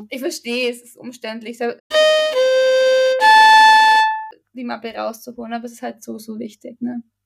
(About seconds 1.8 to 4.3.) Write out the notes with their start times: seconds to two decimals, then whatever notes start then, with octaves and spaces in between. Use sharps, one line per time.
1.92 D#5
2.34 C5
3.21 A5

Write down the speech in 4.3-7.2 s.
die Mappe rauszuholen, aber es ist halt so, so wichtig, ne?